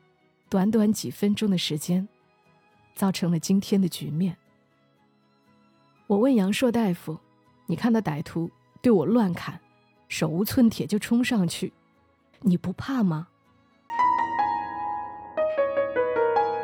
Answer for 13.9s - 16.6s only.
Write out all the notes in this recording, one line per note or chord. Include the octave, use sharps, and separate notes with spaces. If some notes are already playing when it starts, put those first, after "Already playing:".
Already playing: A#5
B5
A#5
G#5
D#5
C#5
C#5
B4
A#4
G#5